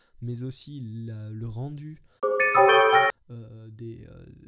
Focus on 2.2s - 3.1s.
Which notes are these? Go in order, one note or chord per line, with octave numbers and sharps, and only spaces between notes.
G#4 C5 D6
A6 C#7 D#7
G4 C#5 G5 B5 D#6 E6
A4 C#6 G6 A6 D7 G7
G5 E6 F6 A#6